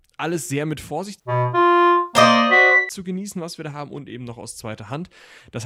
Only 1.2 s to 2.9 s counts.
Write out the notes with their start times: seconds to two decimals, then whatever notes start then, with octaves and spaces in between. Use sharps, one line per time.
1.28 B2
1.54 F4
2.15 A#3 C5 D5 D#5
2.51 F#4 B6